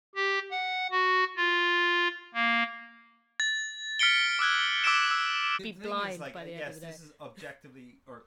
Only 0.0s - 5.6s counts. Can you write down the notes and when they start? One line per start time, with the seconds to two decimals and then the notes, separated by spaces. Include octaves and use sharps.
0.15 G4
0.51 F#5
0.91 F#4
1.37 F4
2.34 A#3
3.40 A6
3.99 F6 B6 C#7 D7 G7
4.39 D6 E6 F#6 G#6
4.84 D6 E6 B6 C#7 D7 E7
5.11 E6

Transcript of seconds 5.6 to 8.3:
the be thing blind like, by the end of the day. Yes, this is objectively or